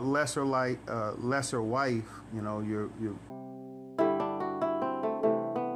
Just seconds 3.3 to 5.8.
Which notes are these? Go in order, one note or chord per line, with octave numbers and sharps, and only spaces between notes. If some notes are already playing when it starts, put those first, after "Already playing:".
Already playing: C3 G3
G2 D3 G3 E4
D4
F#4
E4
C4
A3
C3 E3 G3 A3
B3